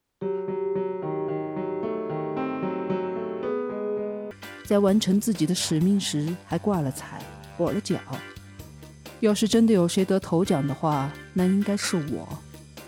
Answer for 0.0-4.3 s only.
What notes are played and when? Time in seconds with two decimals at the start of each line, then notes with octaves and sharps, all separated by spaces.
0.21 F#3 G4
0.48 F#3
0.75 F#3
1.02 D#3
1.28 D#3
1.56 F#3
1.83 A3
2.10 D#3
2.37 C4
2.62 F#3
2.90 F#3
3.16 A3
3.43 B3 G#4
3.69 G#3
3.97 G#3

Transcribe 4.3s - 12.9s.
在完成自己的使命时还挂了彩。”跛了脚。要是真的有谁得头奖的话，那应该是我。